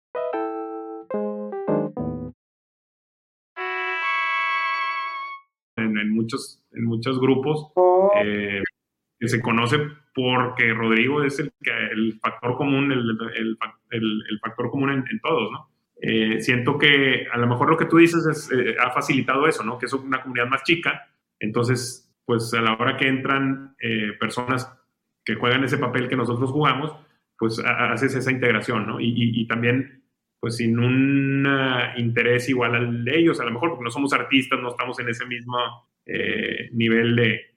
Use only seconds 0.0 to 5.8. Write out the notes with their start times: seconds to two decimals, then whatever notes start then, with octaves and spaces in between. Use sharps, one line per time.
0.15 B4 D#5 E5
0.33 E4 A4 G5 E6
1.11 G#3 C5
1.52 G4
1.68 D#3 F#3 G#3 D4 C5
1.97 D#2 A2 B3
3.58 E4 F#4
4.03 C#6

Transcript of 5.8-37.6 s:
En, muchos, en muchos grupos que se conoce porque Rodrigo es el, el factor común, el, el, el factor común en, en todos, ¿no? Eh, siento que a lo mejor lo que tú dices eh, ha facilitado eso, ¿no? Que es una comunidad más chica. Entonces, pues a la hora que entran eh, personas que juegan ese papel que nosotros jugamos, pues haces esa integración, ¿no? Y, también, pues sin un interés igual al de ellos, a lo mejor porque no somos artistas, no estamos en ese mismo nivel de